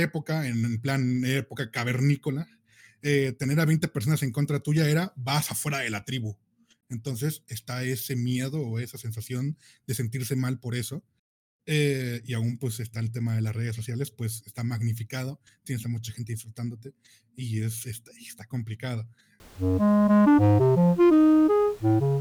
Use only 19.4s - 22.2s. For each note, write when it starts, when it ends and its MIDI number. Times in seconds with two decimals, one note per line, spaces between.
19.58 19.78 42
19.79 20.08 56
20.09 20.26 56
20.27 20.36 62
20.39 20.57 44
20.60 20.75 48
20.76 20.92 53
20.98 21.10 65
21.11 21.44 63
21.49 21.69 68
21.83 21.99 45
22.00 22.18 49